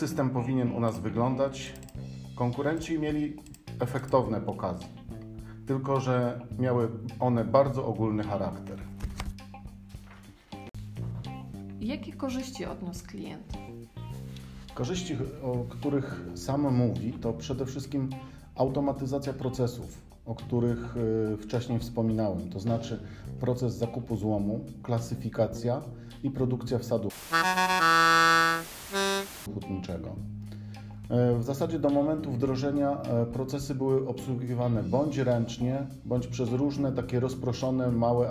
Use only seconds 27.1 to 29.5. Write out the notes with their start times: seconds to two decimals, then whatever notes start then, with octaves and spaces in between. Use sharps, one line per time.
27.33 E3
27.43 F#3
27.56 F#3
27.68 F#3
27.80 E3
28.93 G3